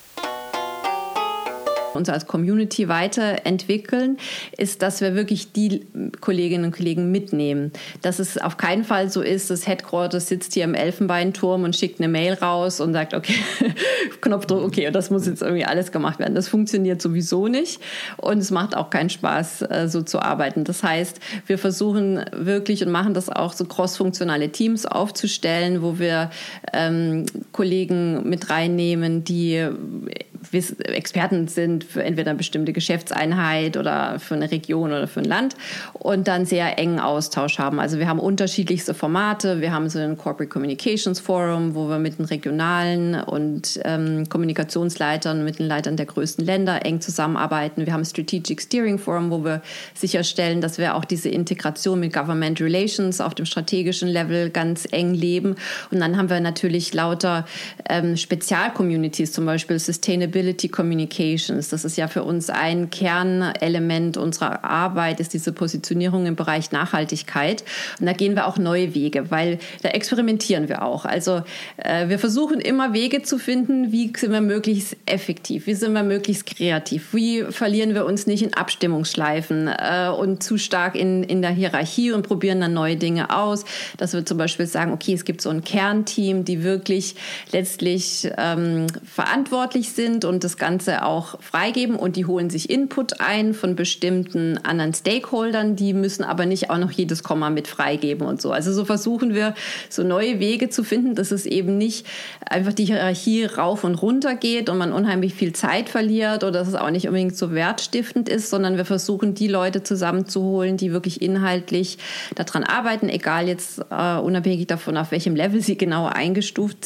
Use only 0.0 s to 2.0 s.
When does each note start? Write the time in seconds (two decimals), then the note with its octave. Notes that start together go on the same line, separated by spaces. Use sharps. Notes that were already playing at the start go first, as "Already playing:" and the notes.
0.17 F4
0.23 B2 F#4
0.53 B2 F4
0.84 F#3 G4
1.16 A3 G#4
1.46 B2
1.66 D5
1.76 B2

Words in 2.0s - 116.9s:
uns als Community weiterentwickeln, ist, dass wir wirklich die Kolleginnen und Kollegen mitnehmen. Dass es auf keinen Fall so ist, das Headquarters sitzt hier im Elfenbeinturm und schickt eine Mail raus und sagt, okay, Knopfdruck, okay, das muss jetzt irgendwie alles gemacht werden. Das funktioniert sowieso nicht und es macht auch keinen Spaß, äh, so zu arbeiten. Das heißt, wir versuchen wirklich und machen machen das auch, so crossfunktionale Teams aufzustellen, wo wir ähm, Kollegen mit reinnehmen, die Experten sind für entweder eine bestimmte Geschäftseinheit oder für eine Region oder für ein Land und dann sehr engen Austausch haben. Also wir haben unterschiedlichste Formate. Wir haben so ein Corporate Communications Forum, wo wir mit den regionalen und ähm, Kommunikationsleitern, mit den Leitern der größten Länder eng zusammenarbeiten. Wir haben ein Strategic Steering Forum, wo wir sicherstellen, dass wir auch diese Integration mit Government Relations auf dem strategischen Level ganz eng leben. Und dann haben wir natürlich lauter ähm, Spezialcommunities, zum Beispiel Sustainability Sustainability Communications. Das ist ja für uns ein Kernelement unserer Arbeit, ist diese Positionierung im Bereich Nachhaltigkeit. Und da gehen wir auch neue Wege, weil da experimentieren wir auch. Also äh, wir versuchen immer Wege zu finden, wie sind wir möglichst effektiv, wie sind wir möglichst kreativ, wie verlieren wir uns nicht in Abstimmungsschleifen äh, und zu stark in, in der Hierarchie und probieren dann neue Dinge aus. Dass wir zum Beispiel sagen, okay, es gibt so ein Kernteam, die wirklich letztlich ähm, verantwortlich sind und das Ganze auch freigeben und die holen sich Input ein von bestimmten anderen Stakeholdern, die müssen aber nicht auch noch jedes Komma mit freigeben und so. Also so versuchen wir so neue Wege zu finden, dass es eben nicht einfach die Hierarchie rauf und runter geht und man unheimlich viel Zeit verliert oder dass es auch nicht unbedingt so wertstiftend ist, sondern wir versuchen die Leute zusammenzuholen, die wirklich inhaltlich daran arbeiten, egal jetzt äh, unabhängig davon, auf welchem Level sie genau eingestuft